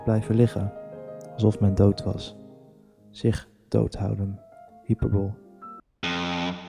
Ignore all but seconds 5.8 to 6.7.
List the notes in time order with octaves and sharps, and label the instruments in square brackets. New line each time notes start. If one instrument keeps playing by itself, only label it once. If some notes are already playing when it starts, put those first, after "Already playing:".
[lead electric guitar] F2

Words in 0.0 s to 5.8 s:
blijven liggen, alsof men dood was. Zich dood houden, hyperbol.